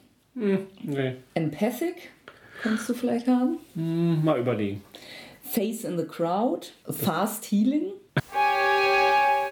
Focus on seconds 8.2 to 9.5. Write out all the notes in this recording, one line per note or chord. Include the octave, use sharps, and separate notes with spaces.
G4 C#5 G#5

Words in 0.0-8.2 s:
Hm, nee. Empathic, kannst du vielleicht haben. Hm, mal überlegen. Face in the Crowd, Fast Healing.